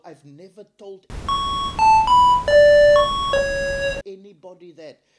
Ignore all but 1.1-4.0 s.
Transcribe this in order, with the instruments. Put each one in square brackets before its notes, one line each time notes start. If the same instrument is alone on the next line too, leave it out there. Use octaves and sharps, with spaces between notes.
[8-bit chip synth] C#6
A5
B5
D5
C#6
C#5